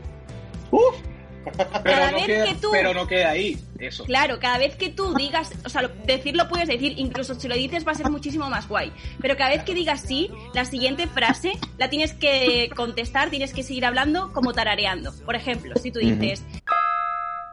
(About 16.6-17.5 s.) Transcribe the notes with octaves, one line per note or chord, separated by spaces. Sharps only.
F5 D#6 E6 G#6